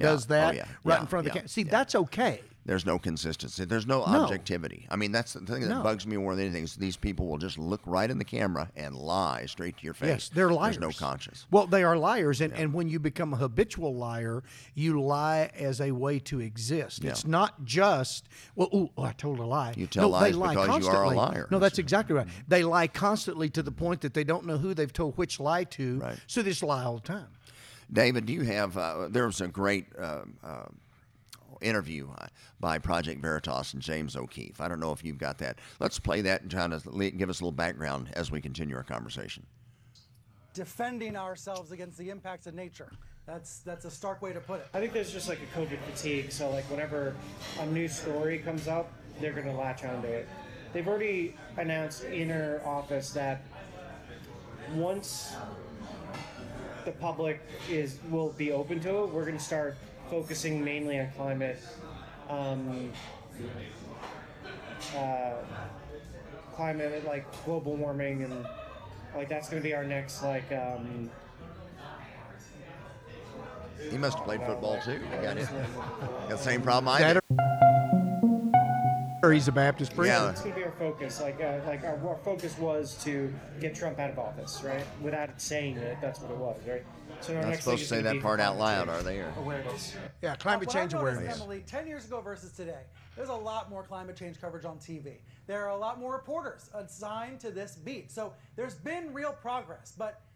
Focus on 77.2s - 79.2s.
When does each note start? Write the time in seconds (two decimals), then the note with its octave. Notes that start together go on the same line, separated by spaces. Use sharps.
77.30 C3
77.39 F5
77.61 C3 F5
77.93 F#3
78.23 A#3
78.54 C3 F#5
78.84 C3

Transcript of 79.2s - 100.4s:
or he's a Baptist preacher. Yeah. It's gonna be our focus. Like, uh, like our, our focus was to get Trump out of office, right? Without saying it, that's what it was, right? So our Not next supposed to say that part out loud, are they? Or? Awareness. Yeah, climate What change I've noticed, awareness. Emily, 10 years ago versus today, there's a lot more climate change coverage on TV. There are a lot more reporters assigned to this beat. So there's been real progress, but